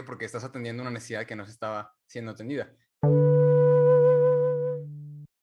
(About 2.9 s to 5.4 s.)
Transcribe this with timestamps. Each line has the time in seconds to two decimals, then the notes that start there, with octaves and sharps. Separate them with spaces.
3.03 D3 B4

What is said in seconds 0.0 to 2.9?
Porque estás atendiendo una necesidad que no se estaba siendo atendida.